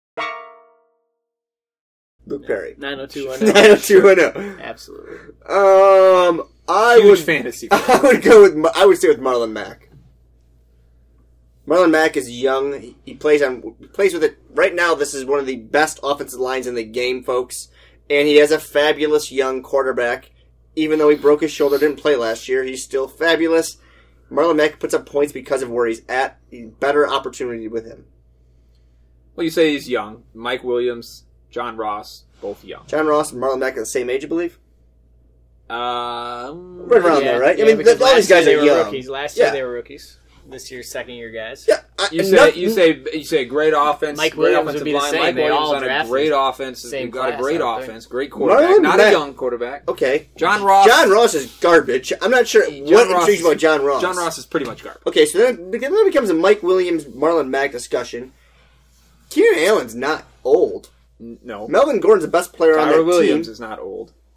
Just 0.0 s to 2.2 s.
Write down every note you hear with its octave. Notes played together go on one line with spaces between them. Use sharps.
A#4 E5 F5 A#5 C#6 D6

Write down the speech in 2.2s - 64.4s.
Luke Perry. 90210. 90210. Absolutely. Um, I Huge would fantasy. I would go with Mar- I would stay with Marlon Mack. Marlon Mack is young. He- He plays on he plays with it right now. This is one of the best offensive lines in the game, folks, and he has a fabulous young quarterback. Even though he broke his shoulder, didn't play last year, he's still fabulous. Marlon Mack puts up points because of where he's at. Better opportunity with him. Well, you say he's young. Mike Williams, John Ross, both young. John Ross and Marlon Mack are the same age, I believe. Um, Right around there, right? I mean, all these guys are young. rookies. Last Yeah. year they were rookies. This year's second year guys. Yeah, I, You say nothing- you say you say great offense. Mike great Williams would be the line. same. Mike They Williams all on a great offense. same You've got a great aren't offense, great quarterback, Marlon not Mack- a young quarterback. okay. John Ross. John Ross is garbage. I'm not sure John what Ross intrigues is- about John Ross. John Ross is pretty much garbage. Okay, so then, then it becomes a Mike Williams, Marlon Mack discussion. Keenan Allen's not old. No, Melvin Gordon's the best player on Tyrell that Williams team. is not old.